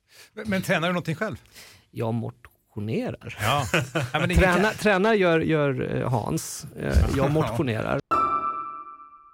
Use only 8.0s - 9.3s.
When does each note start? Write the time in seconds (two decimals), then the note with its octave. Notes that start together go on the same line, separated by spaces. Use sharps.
8.11 D6 E6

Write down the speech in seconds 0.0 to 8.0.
Men, men tränar du någonting själv? Jag motionerar. Ja. ja det Tränar, tränar gör, gör eh, Hans, Eh, jag motionerar.